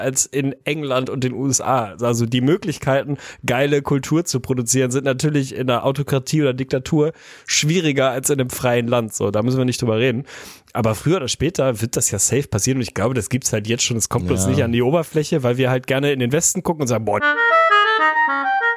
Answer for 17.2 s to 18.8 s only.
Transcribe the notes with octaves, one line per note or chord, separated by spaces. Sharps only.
D4
A#4
E5
G#4
A4
D#4
A#5
C#4
G5
A#4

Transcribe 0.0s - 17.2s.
als in England und den USA. Also die Möglichkeiten, geile Kultur zu produzieren, sind natürlich in einer Autokratie oder Diktatur schwieriger als in einem freien Land. So, da müssen wir nicht drüber reden. Aber früher oder später wird das ja safe passieren und ich glaube, das gibt's halt jetzt schon. Es kommt Ja. nicht an die Oberfläche, weil wir halt gerne in den Westen gucken und sagen, boah,